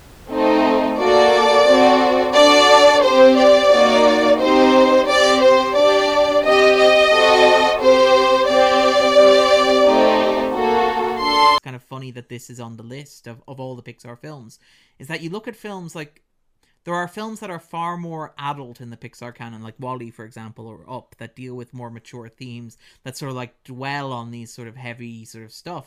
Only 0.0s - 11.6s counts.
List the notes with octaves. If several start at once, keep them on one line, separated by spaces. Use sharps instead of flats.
A3 C4 D#4
A#3 F#4 A4 D5
C4 F#4 A4
D4 F#4 A4 D5
C4 G4 C5
D5
A#3 D#4 F#4
C4 D#4 G4 C5
C4 G4 D5
C5
D4 G4 D5
C4 G4 D#5
D#5
C4 F#4 A4
C4 G4 C5
C4 G4 D5
C4 G4
A3 C4 D#4 G4
A#3 F#4 A4
D4 A4 C6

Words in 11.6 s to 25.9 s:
kind of funny that this is on the list of, of all the Pixar films, is that you look at films like there are films that are far more adult in the Pixar canon, like WALL-E, for example, or Up, that deal with more mature themes that sort of like dwell on these sort of heavy sort of stuff.